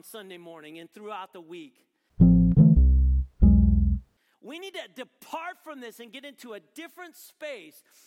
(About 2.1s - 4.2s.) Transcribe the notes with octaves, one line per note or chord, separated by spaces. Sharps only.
A1 F3 C4
D3 E3 A3
C2
B1 E2 F#3 G#3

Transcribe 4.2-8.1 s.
We need to depart from this and get into a different space.